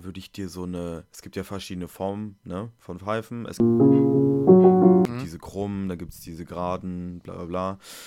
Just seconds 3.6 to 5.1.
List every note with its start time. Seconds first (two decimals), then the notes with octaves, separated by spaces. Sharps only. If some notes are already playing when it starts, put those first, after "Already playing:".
Already playing: A#2
3.80 C#3 G#4
4.13 C#3
4.47 F#3 F#4
4.64 F#4
4.82 F#3 F4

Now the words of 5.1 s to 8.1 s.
gibt diese krummen, da gibt es diese geraden, bla bla bla.